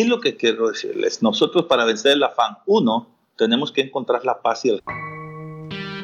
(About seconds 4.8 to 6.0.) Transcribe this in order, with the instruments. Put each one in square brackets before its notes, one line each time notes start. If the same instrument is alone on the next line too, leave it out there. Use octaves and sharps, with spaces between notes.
[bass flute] D#3 [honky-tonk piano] C#6 B6 C#7
[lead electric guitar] G3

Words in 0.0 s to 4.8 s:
es lo que quiero decirles? Nosotros para vencer el afán, uno, tenemos que encontrar la paz y el